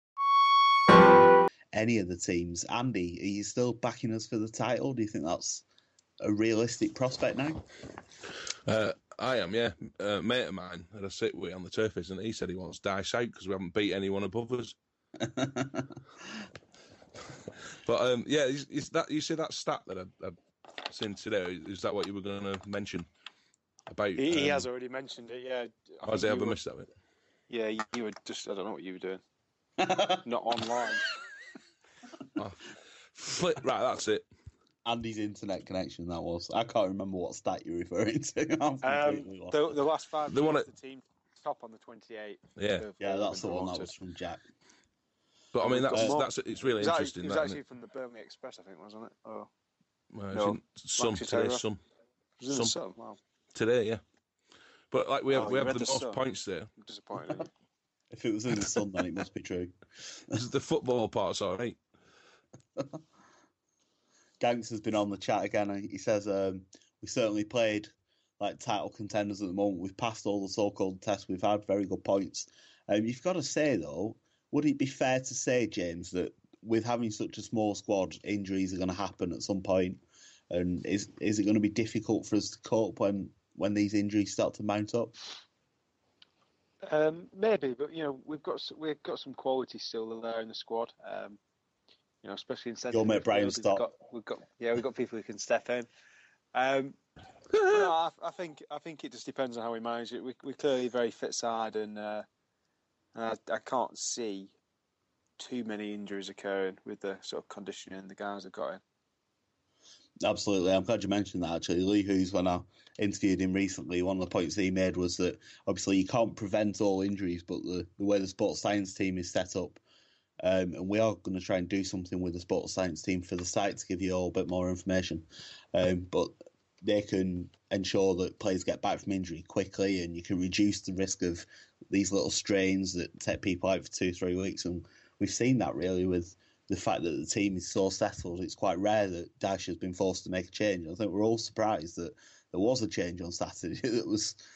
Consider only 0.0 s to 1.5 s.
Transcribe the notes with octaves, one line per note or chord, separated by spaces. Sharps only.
C#6
F3 G3 C4 G4 B4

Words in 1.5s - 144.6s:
any of the teams. Andy, are you still backing us for the title? Do you think that's a realistic prospect now? Uh, I am, yeah. Uh, mate of mine had a sit with on the turf, and he said he wants Dyche out because we haven't beat anyone above us. but um, yeah, is, is, that you see that stat that I, have seen today? Is that what you were going to mention about? He, um, he, has already mentioned it. Yeah. I has he ever missed that bit? Yeah, you, you, were just. I don't know what you were doing. Not online. oh, flip, right, that's it. Andy's internet connection. That was. I can't remember what stat you're referring to. Um, the, the, last five. The one at the team top on the 28. Yeah, yeah, that's the one that was from Jack. But I mean, that's uh, that's it's really it interesting. Actually, it was actually from the Burnley Express, I think, wasn't it? Oh, well, no, some today, some, some, some. Wow. today, yeah. But like we have, oh, we have the, the most sun. points there. I'm disappointed. if it was in the sun, then it must be true. the football part's all right. Ganks has been on the chat again. He says um, we certainly played like title contenders at the moment. We've passed all the so-called tests. We've had very good points. Um, you've got to say though, would it be fair to say, James, that with having such a small squad, injuries are going to happen at some point, and is is it going to be difficult for us to cope when when these injuries start to mount up? Um, maybe, but you know we've got we've got some quality still there in the squad. Um, you know, especially in centre. Your mate Brian We've got, we've got, yeah, we've got people who can step in. Um, no, I, I, think I think it just depends on how we manage it. We, we're clearly a very fit side, and uh, I, I, can't see too many injuries occurring with the sort of conditioning the guys have got in. Absolutely, I'm glad you mentioned that. Actually, Lee Hoos, when I interviewed him recently, one of the points he made was that obviously you can't prevent all injuries, but the, the way the sports science team is set up, um, and we are going to try and do something with the sports science team for the site to give you all a bit more information. Um, but they can ensure that players get back from injury quickly and you can reduce the risk of these little strains that take people out for two, three weeks. And we've seen that really with the fact that the team is so settled. It's quite rare that Dyche has been forced to make a change. I think we're all surprised that there was a change on Saturday that was